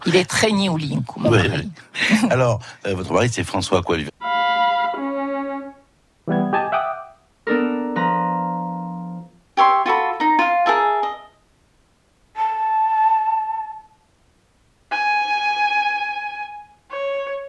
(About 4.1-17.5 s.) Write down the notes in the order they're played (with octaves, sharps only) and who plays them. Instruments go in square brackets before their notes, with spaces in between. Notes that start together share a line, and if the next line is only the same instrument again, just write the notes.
[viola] F5 B5
C#4
[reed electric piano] E3 G3 B3 G#6
G4 D#5 G#5 A5
E5 F#5 G5 D6 D#6
[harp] B3 D4 A4 A#4
F3 B4 A#5
[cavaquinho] G4 C#5 E5 C6
F4 F#4 A4 B5
D#4 A#5
F4 F5
G#4 A#4 E5 A5
D#5
[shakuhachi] A5
[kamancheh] G#5
C#5